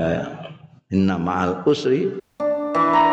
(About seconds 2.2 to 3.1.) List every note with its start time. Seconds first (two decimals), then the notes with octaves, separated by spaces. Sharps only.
2.40 D4
2.74 E3
2.93 A#5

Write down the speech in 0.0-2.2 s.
Eh, Inna ma'al usri